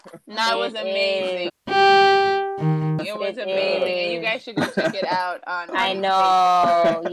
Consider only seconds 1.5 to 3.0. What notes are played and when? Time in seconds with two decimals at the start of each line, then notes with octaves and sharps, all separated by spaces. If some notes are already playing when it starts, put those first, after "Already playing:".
1.69 G4
2.59 D#3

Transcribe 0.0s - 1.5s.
No, it was amazing.